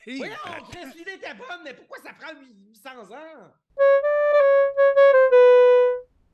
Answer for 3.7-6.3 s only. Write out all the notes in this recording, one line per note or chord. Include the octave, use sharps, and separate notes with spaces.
C#5
D5
D5
C#5
C#5
C#5
C5
B4